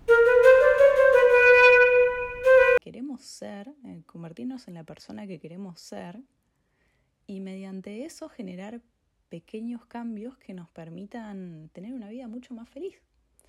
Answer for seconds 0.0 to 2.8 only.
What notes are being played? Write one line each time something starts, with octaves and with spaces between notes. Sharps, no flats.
A#4
B4
C5
D5
C#5
C5
B4
B4
C5
B4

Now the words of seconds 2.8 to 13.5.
queremos ser, en convertirnos en la persona que queremos ser. Y mediante eso generar pequeños cambios que nos permitan tener una vida mucho más feliz.